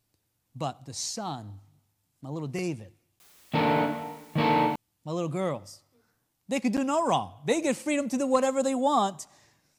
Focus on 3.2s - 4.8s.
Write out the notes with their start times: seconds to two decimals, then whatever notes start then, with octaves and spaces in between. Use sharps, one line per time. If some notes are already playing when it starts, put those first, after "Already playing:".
3.54 D#3 A#3 D4 A4
4.35 D#3 A#3 D4 A4